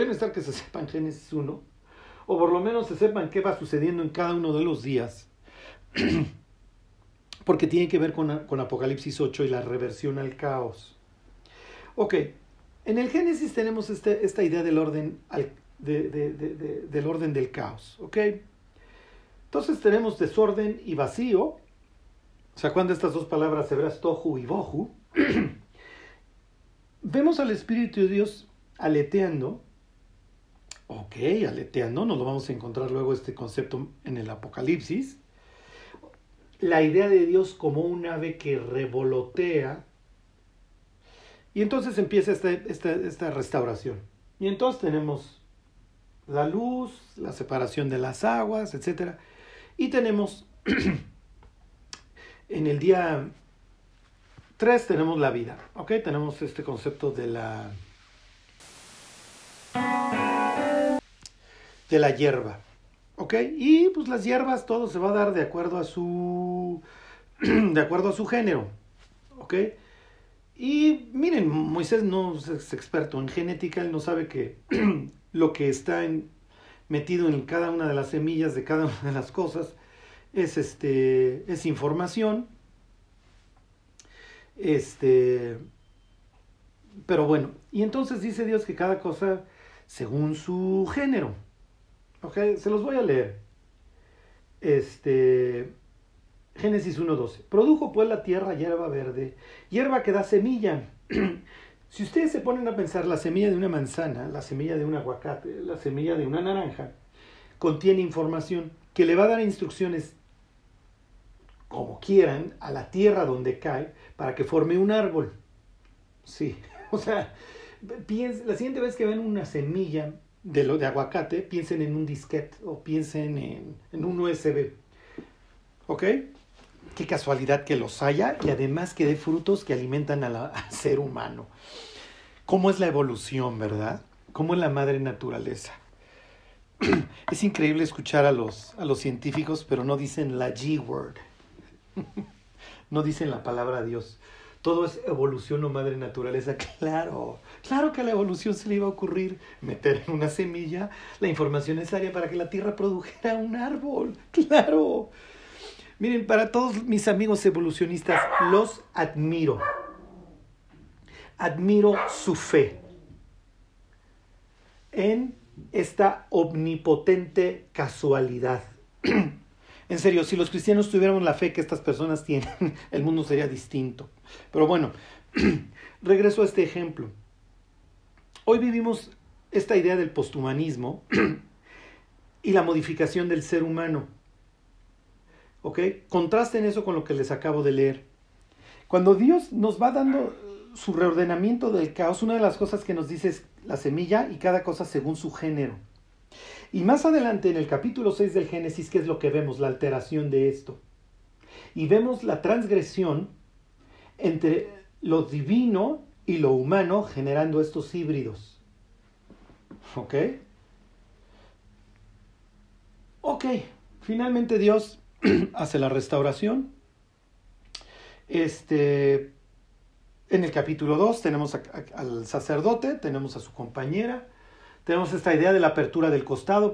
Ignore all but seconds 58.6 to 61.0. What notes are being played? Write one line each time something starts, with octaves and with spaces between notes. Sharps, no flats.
B3 C#4
A3 A#3 C#4 F#4 B4
C4 D4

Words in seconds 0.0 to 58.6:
a necesitar que se sepan Génesis 1, o por lo menos se sepan qué va sucediendo en cada uno de los días, porque tiene que ver con, con Apocalipsis 8 y la reversión al caos. Ok, en el Génesis tenemos este, esta idea del orden, del orden del caos. ¿Ok? Entonces tenemos desorden y vacío, ¿Se acuerdan de estas dos palabras hebreas, tohu y bohu? Vemos al Espíritu de Dios aleteando. Ok, aleteando, nos lo vamos a encontrar luego este concepto en el Apocalipsis. La idea de Dios como un ave que revolotea. Y entonces empieza esta, esta, esta restauración. Y entonces tenemos la luz, la separación de las aguas, etc. Y tenemos En el día 3 tenemos la vida, ¿ok? Tenemos este concepto de la,